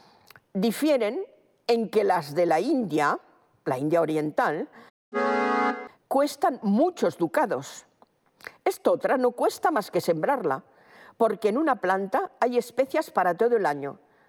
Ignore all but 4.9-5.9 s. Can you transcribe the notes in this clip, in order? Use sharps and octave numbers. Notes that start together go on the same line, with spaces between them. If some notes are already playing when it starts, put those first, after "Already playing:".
A3 B3 C#4 G#4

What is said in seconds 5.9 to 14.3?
cuestan muchos ducados esta otra no cuesta más que sembrarla, porque en una planta hay especias para todo el año,